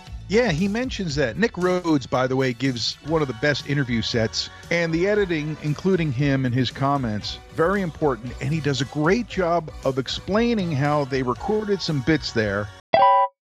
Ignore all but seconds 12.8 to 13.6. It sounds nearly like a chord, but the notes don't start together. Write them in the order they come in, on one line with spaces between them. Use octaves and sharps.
E5 G5 C#5 B5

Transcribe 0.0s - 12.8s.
Yeah, he mentions that. Nick Rhodes, by the way, gives one of the best interview sets, and the editing, including him and his comments, very important. And he does a great job of explaining how they recorded some bits there.